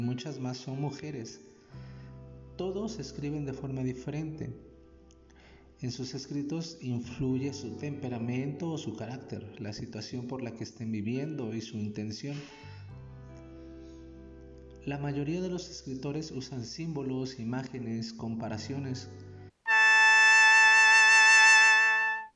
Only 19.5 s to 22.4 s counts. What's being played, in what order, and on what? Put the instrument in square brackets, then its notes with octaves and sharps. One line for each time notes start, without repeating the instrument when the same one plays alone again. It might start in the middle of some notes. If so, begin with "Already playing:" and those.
[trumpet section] A3 A5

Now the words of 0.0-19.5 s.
muchas más son mujeres. Todos escriben de forma diferente. En sus escritos influye su temperamento o su carácter, la situación por la que estén viviendo y su intención la mayoría de los escritores usan símbolos, imágenes, comparaciones.